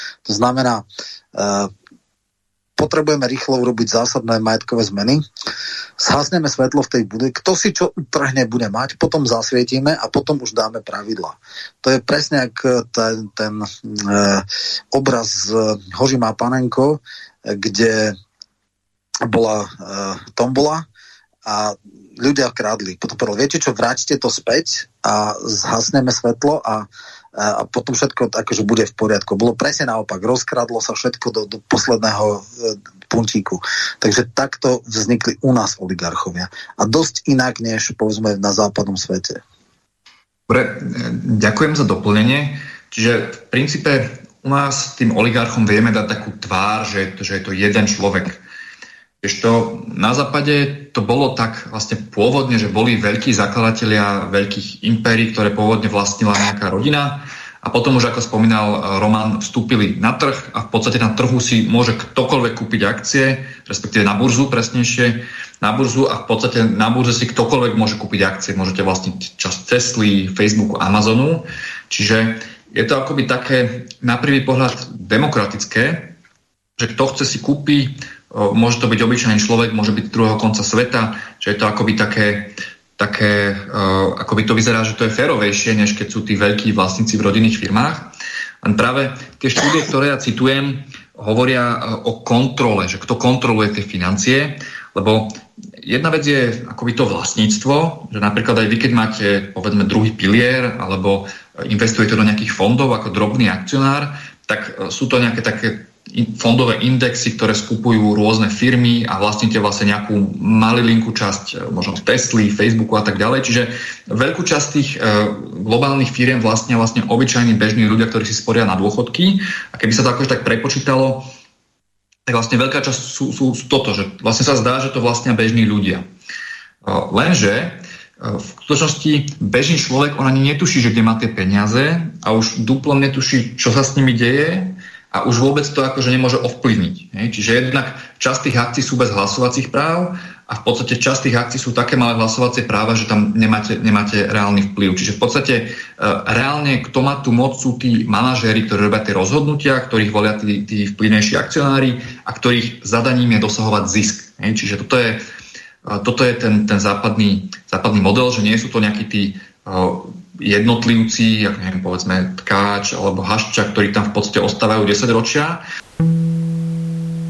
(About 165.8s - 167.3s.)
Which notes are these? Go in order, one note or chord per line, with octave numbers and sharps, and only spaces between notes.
E3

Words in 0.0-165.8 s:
To znamená, uh, potrebujeme rýchlo urobiť zásadné majetkové zmeny, zhasneme svetlo v tej bude, kto si čo utrhne bude mať, potom zasvietíme a potom už dáme pravidla. To je presne ako ten, ten e, obraz z Hožima Panenko, kde bola e, tombola a ľudia kradli. Potom povedal, viete čo, vráťte to späť a zhasneme svetlo a a potom všetko akože bude v poriadku. Bolo presne naopak, rozkradlo sa všetko do, do posledného e, puntíku. Takže takto vznikli u nás oligarchovia. A dosť inak, než povedzme na západnom svete. Dobre, ďakujem za doplnenie. Čiže v princípe u nás tým oligarchom vieme dať takú tvár, že, že je to jeden človek. Ešte na západe to bolo tak vlastne pôvodne, že boli veľkí zakladatelia veľkých impérií, ktoré pôvodne vlastnila nejaká rodina a potom už, ako spomínal eh, Roman, vstúpili na trh a v podstate na trhu si môže ktokoľvek kúpiť akcie, respektíve na burzu presnejšie, na burzu a v podstate na burze si ktokoľvek môže kúpiť akcie. Môžete vlastniť časť Tesly, Facebooku, Amazonu. Čiže je to akoby také na prvý pohľad demokratické, že kto chce si kúpi Môže to byť obyčajný človek, môže byť druhého konca sveta, že je to akoby také, také uh, akoby to vyzerá, že to je férovejšie, než keď sú tí veľkí vlastníci v rodinných firmách. Len práve tie štúdie, ktoré ja citujem, hovoria o kontrole, že kto kontroluje tie financie, lebo jedna vec je akoby to vlastníctvo, že napríklad aj vy, keď máte povedzme druhý pilier alebo investujete do nejakých fondov ako drobný akcionár, tak sú to nejaké také fondové indexy, ktoré skupujú rôzne firmy a vlastníte vlastne nejakú malilinku časť, e, možno Tesly, Facebooku a tak ďalej. Čiže veľkú časť tých e, globálnych firiem vlastne vlastne obyčajní bežní ľudia, ktorí si sporia na dôchodky. A keby sa to akože tak prepočítalo, tak vlastne veľká časť sú, sú, sú toto, že vlastne sa zdá, že to vlastne bežní ľudia. E, lenže v skutočnosti bežný človek, on ani netuší, že kde má tie peniaze a už duplom netuší, čo sa s nimi deje a už vôbec to akože nemôže ovplyvniť. Hej? Čiže jednak časť tých akcií sú bez hlasovacích práv a v podstate časť tých akcií sú také malé hlasovacie práva, že tam nemáte, nemáte reálny vplyv. Čiže v podstate e, reálne kto má tú moc sú tí manažéri, ktorí robia tie rozhodnutia, ktorých volia tí, tí vplyvnejší akcionári a ktorých zadaním je dosahovať zisk. Hej? Čiže toto je, e, toto je ten, ten západný, západný model, že nie sú to nejakí tí e, jednotlivci, ako neviem, povedzme Tkáč alebo Hašča, ktorí tam v podstate ostávajú 10 ročia,